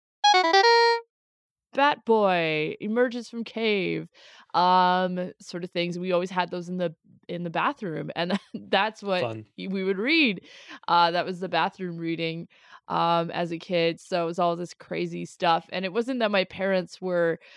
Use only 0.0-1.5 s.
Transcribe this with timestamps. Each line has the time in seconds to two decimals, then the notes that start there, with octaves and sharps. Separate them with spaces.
0.24 G#5
0.34 F#4
0.44 E4
0.53 G4
0.63 A#4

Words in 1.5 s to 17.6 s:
Bat Boy emerges from cave, um, sort of things. We always had those in the in the bathroom, and that's what Fun. we would read. Uh, that was the bathroom reading um, as a kid. So it was all this crazy stuff, and it wasn't that my parents were